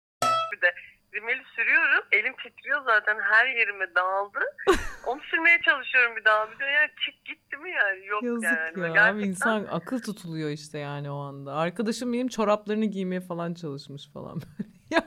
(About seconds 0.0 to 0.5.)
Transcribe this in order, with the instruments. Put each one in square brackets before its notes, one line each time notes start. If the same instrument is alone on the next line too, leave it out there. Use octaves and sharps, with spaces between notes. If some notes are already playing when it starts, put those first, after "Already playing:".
[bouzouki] E5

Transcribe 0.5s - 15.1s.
bir de rimeli sürüyorum. Elim titriyor zaten her yerime dağıldı. Onu sürmeye çalışıyorum bir daha. Bir de yani çık gitti mi yani? Yok Yazık yani. ya. Gerçekten Abi insan akıl tutuluyor işte yani o anda. Arkadaşım benim çoraplarını giymeye falan çalışmış falan. Yani